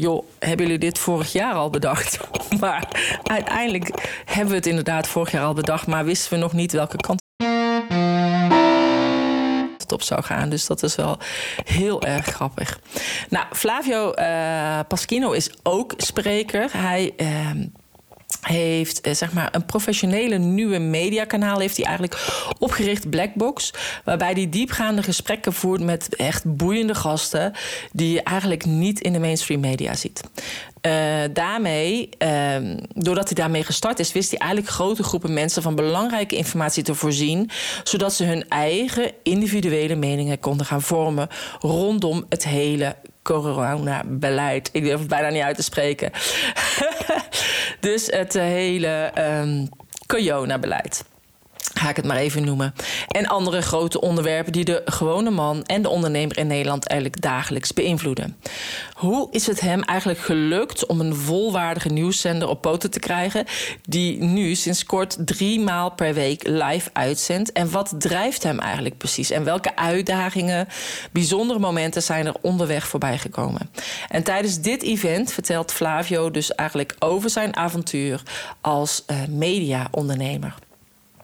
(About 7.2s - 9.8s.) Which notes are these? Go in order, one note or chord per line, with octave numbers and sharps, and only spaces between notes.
A#3
F3
C4 E4 D5 A#5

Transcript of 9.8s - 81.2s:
het op zou gaan. Dus dat is wel heel erg grappig. Nou, Flavio uh, Paschino is ook spreker. Hij. Uh, heeft eh, zeg maar een professionele nieuwe mediakanaal heeft hij eigenlijk opgericht Blackbox waarbij hij diepgaande gesprekken voert met echt boeiende gasten die je eigenlijk niet in de mainstream media ziet. Uh, daarmee, uh, doordat hij daarmee gestart is, wist hij eigenlijk grote groepen mensen van belangrijke informatie te voorzien, zodat ze hun eigen individuele meningen konden gaan vormen rondom het hele coronabeleid. Ik durf het bijna niet uit te spreken. dus het hele um, corona-beleid ga ik het maar even noemen. En andere grote onderwerpen die de gewone man en de ondernemer in Nederland eigenlijk dagelijks beïnvloeden. Hoe is het hem eigenlijk gelukt om een volwaardige nieuwszender op poten te krijgen, die nu sinds kort drie maal per week live uitzendt? En wat drijft hem eigenlijk precies? En welke uitdagingen, bijzondere momenten zijn er onderweg voorbij gekomen? En tijdens dit event vertelt Flavio dus eigenlijk over zijn avontuur als uh, media-ondernemer.